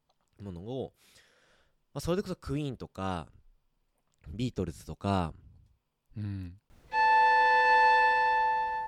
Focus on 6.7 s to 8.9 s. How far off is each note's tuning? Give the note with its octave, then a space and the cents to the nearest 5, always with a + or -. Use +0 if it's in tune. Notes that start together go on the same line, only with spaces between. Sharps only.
B4 +25 A5 +0